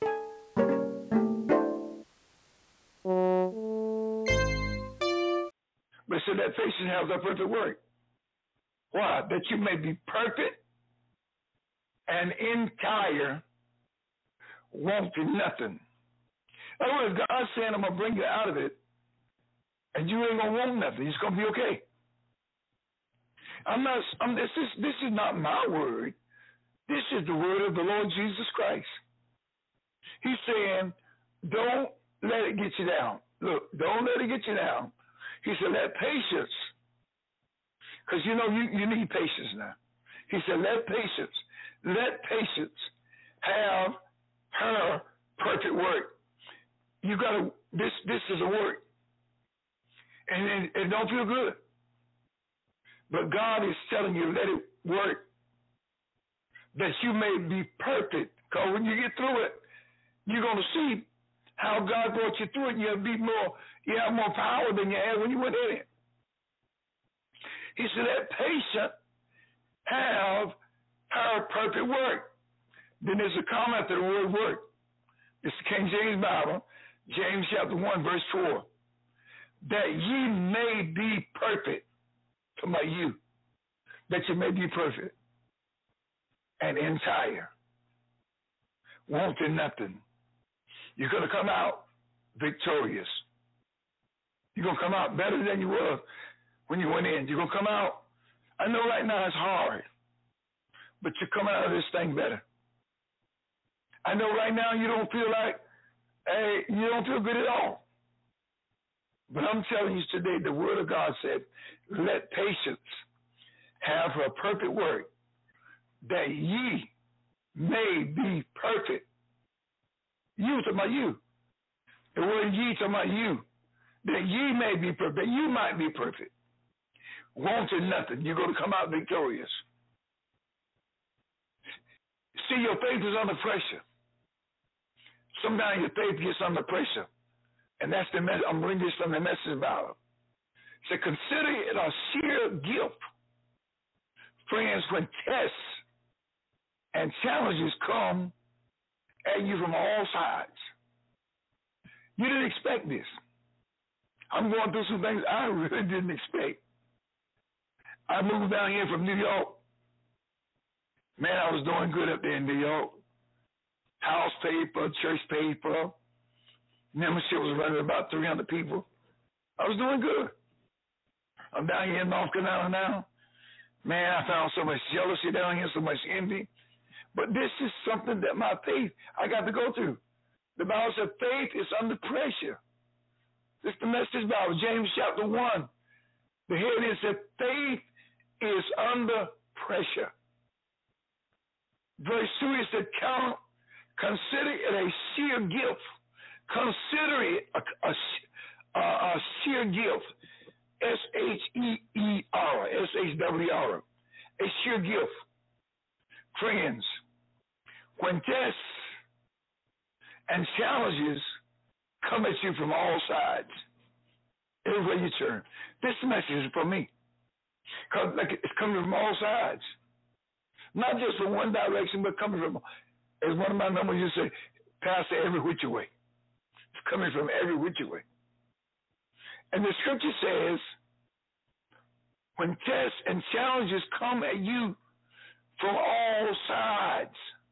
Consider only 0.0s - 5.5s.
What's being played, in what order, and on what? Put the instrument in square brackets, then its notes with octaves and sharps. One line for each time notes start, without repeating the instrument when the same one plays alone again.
[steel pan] A4 G#5
G3 A#3 A#4 C#5
C#4 A#4 C#5
A3 A#3 G4
D4 E4 F#4 A4 C5 D5
[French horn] F#3
A3
[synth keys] G#1 C5 C7
[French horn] F4 [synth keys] D5